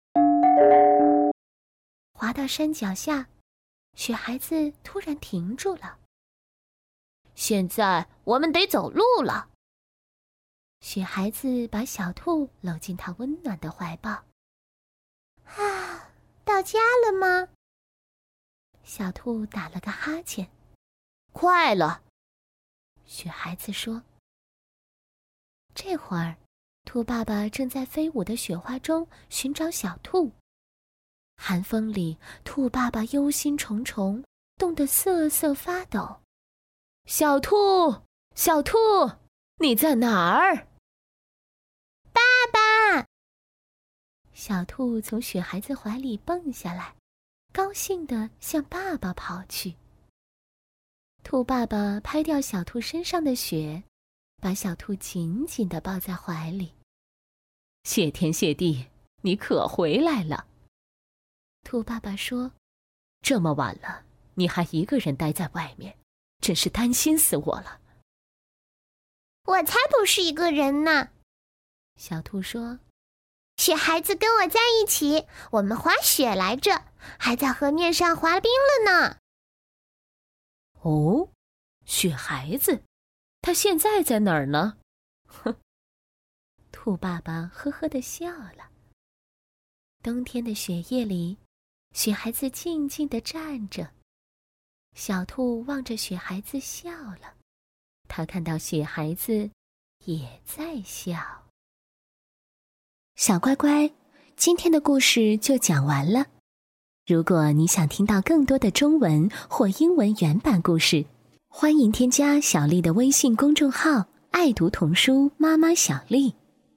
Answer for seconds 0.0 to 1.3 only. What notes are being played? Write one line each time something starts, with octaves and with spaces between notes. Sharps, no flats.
D4 F5
F#5
G#4 D5
F#5
D4